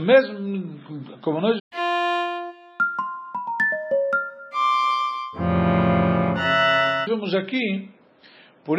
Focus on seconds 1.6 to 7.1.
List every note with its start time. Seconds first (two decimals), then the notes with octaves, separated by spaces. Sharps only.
1.74 F4
2.80 F6
2.99 C6
3.35 B5
3.47 A#5
3.60 A6
3.72 D#5
3.91 C#5
4.13 F6
4.52 C6 D6
5.36 F2 A2 C#3 E3 F3 G3
6.37 C#3 E5 A#5 F#6 A6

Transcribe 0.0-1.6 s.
mesma, como nós